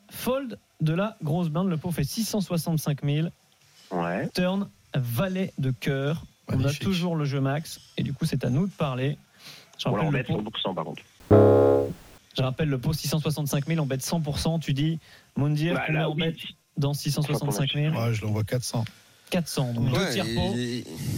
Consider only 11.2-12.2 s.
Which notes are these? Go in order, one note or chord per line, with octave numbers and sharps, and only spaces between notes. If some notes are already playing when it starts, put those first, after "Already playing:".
C#2 G#2 E5